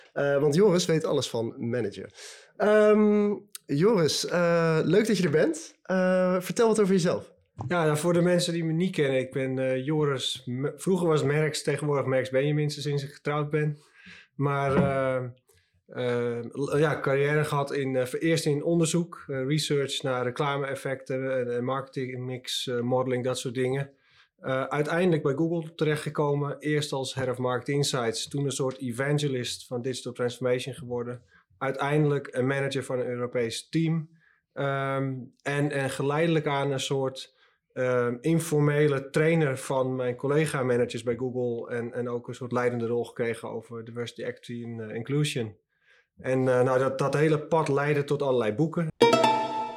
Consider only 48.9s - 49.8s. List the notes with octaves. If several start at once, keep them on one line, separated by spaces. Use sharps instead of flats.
A#4
E5
A5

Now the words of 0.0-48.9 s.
Uh, want Joris weet alles van managen. Um, Joris, uh, leuk dat je er bent. vertel wat over jezelf. Ja, nou, voor de mensen die me niet kennen, ik ben uh, Joris. Vroeger was Merks, tegenwoordig Merks Benjamin sinds ik getrouwd ben. Maar uh, uh, ja, carrière gehad in, eerst in onderzoek, research naar reclame-effecten en marketing mix, modeling, dat soort dingen. uiteindelijk bij Google terechtgekomen, eerst als Head of Market Insights, toen een soort evangelist van digital transformation geworden. Uiteindelijk een manager van een Europees team. Um, en, en geleidelijk aan een soort uh, informele trainer van mijn collega-managers bij Google. En, en ook een soort leidende rol gekregen over diversity, equity en uh, inclusion. En uh, nou, dat, dat hele pad leidde tot allerlei boeken.